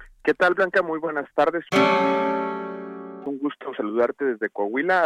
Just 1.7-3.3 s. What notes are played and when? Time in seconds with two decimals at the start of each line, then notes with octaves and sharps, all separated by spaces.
1.72 F#3 G3 A3 C#4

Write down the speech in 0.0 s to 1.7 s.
¿Qué tal, Blanca? Muy buenas tardes.